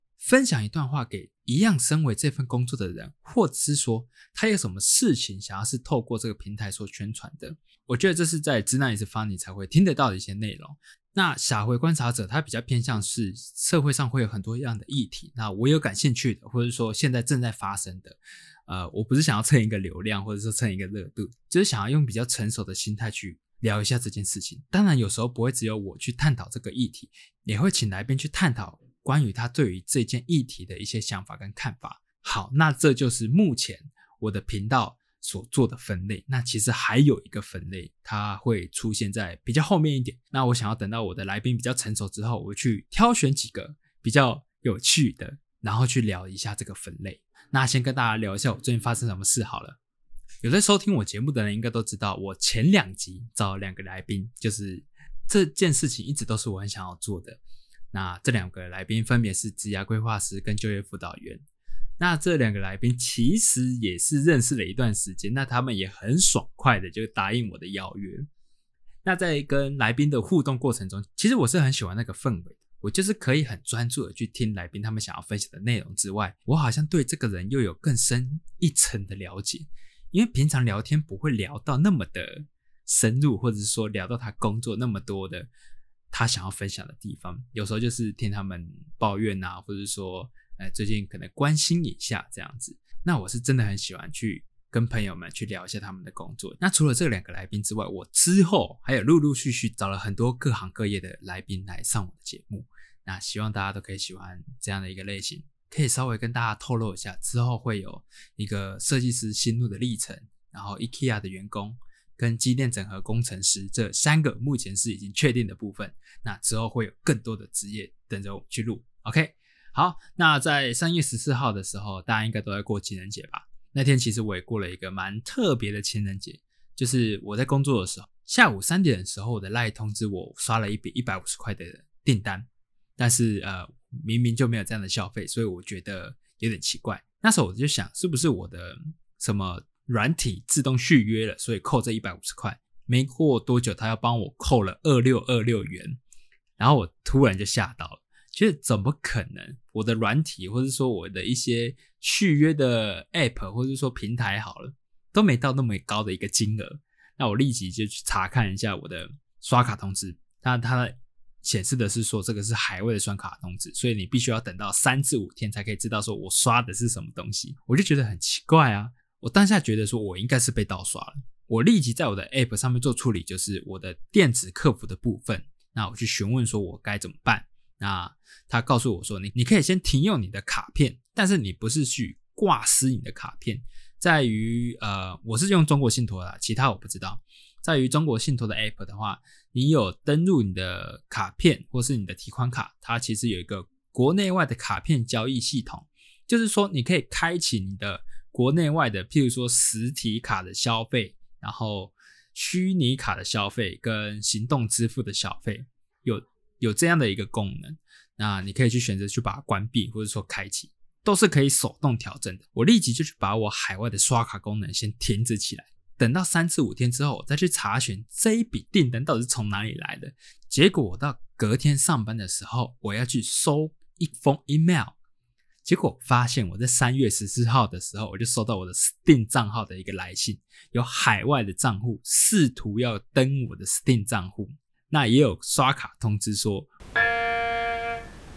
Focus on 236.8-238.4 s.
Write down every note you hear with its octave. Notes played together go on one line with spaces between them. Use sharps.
A#3 G#6 A6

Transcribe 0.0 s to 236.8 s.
分享一段话给。一样，身为这份工作的人，或者是说他有什么事情想要是透过这个平台所宣传的，我觉得这是在直男也是发你才会听得到的一些内容。那小回观察者他比较偏向是社会上会有很多样的议题，那我有感兴趣的，或者说现在正在发生的，呃，我不是想要蹭一个流量，或者说蹭一个热度，就是想要用比较成熟的心态去聊一下这件事情。当然，有时候不会只有我去探讨这个议题，也会请来宾去探讨。关于他对于这件议题的一些想法跟看法。好，那这就是目前我的频道所做的分类。那其实还有一个分类，它会出现在比较后面一点。那我想要等到我的来宾比较成熟之后，我去挑选几个比较有趣的，然后去聊一下这个分类。那先跟大家聊一下我最近发生什么事好了。有在收听我节目的人应该都知道，我前两集找两个来宾，就是这件事情一直都是我很想要做的。那这两个来宾分别是职业规划师跟就业辅导员。那这两个来宾其实也是认识了一段时间，那他们也很爽快的就答应我的邀约。那在跟来宾的互动过程中，其实我是很喜欢那个氛围的。我就是可以很专注的去听来宾他们想要分享的内容之外，我好像对这个人又有更深一层的了解。因为平常聊天不会聊到那么的深入，或者是说聊到他工作那么多的。他想要分享的地方，有时候就是听他们抱怨啊，或者说，呃，最近可能关心一下这样子。那我是真的很喜欢去跟朋友们去聊一下他们的工作。那除了这两个来宾之外，我之后还有陆陆续续找了很多各行各业的来宾来上我的节目。那希望大家都可以喜欢这样的一个类型。可以稍微跟大家透露一下，之后会有一个设计师心路的历程，然后 IKEA 的员工。跟机电整合工程师这三个目前是已经确定的部分，那之后会有更多的职业等着我们去录。OK，好，那在三月十四号的时候，大家应该都在过情人节吧？那天其实我也过了一个蛮特别的情人节，就是我在工作的时候，下午三点的时候，我的赖通知我刷了一笔一百五十块的订单，但是呃明明就没有这样的消费，所以我觉得有点奇怪。那时候我就想，是不是我的什么？软体自动续约了，所以扣这一百五十块。没过多久，他要帮我扣了二六二六元，然后我突然就吓到了，其实怎么可能？我的软体或者说我的一些续约的 App 或者说平台好了，都没到那么高的一个金额。那我立即就去查看一下我的刷卡通知，那它显示的是说这个是海外的刷卡通知，所以你必须要等到三至五天才可以知道说我刷的是什么东西。我就觉得很奇怪啊。我当下觉得说，我应该是被盗刷了。我立即在我的 App 上面做处理，就是我的电子客服的部分。那我去询问说，我该怎么办？那他告诉我说，你你可以先停用你的卡片，但是你不是去挂失你的卡片，在于呃，我是用中国信托的，其他我不知道。在于中国信托的 App 的话，你有登录你的卡片或是你的提款卡，它其实有一个国内外的卡片交易系统，就是说你可以开启你的。国内外的，譬如说实体卡的消费，然后虚拟卡的消费跟行动支付的消费，有有这样的一个功能，那你可以去选择去把它关闭或者说开启，都是可以手动调整的。我立即就去把我海外的刷卡功能先停止起来，等到三至五天之后，我再去查询这一笔订单到底是从哪里来的。结果我到隔天上班的时候，我要去收一封 email，结果发现我在三月十四号的时候，我就收到我的 Steam 账号的一个来信，有海外的账户试图要登我的 Steam 账户，那也有刷卡通知说